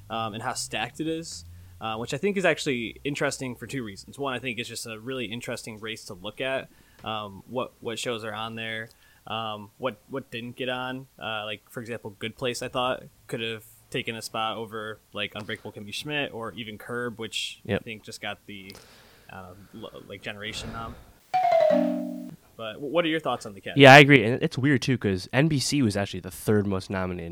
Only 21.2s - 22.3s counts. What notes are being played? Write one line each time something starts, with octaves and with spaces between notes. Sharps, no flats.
F#5
F5
E5
D#5
F#3 B3 D4 D5